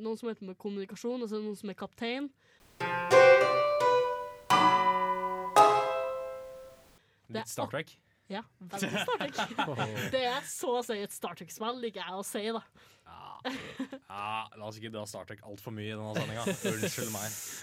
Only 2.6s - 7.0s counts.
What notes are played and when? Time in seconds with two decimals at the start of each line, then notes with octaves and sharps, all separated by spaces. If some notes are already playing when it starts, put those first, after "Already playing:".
2.80 F3
3.11 F#4 G4 C5
3.41 D5
3.80 B4
4.50 F#3 B5 D6
5.56 G#4 C5 E5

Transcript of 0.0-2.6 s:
Noen som er med kommunikasjon, og så er det noen som er kaptein.